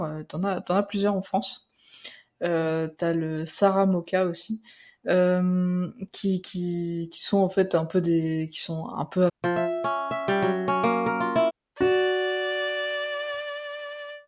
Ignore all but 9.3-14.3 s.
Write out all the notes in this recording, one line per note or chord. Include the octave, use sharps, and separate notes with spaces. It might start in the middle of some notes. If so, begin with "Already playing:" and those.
F3
E5
C#4
E5
G3
F#3
C#4
A#3
A#4
F4
E4
F#4 D5